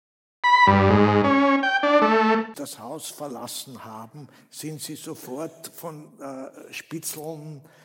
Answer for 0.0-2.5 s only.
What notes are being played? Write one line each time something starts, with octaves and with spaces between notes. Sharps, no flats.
B5
G2
G#2
C#4
G5
D4
A3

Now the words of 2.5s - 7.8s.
das Haus verlassen haben, sind sie sofort von äh, Spitzeln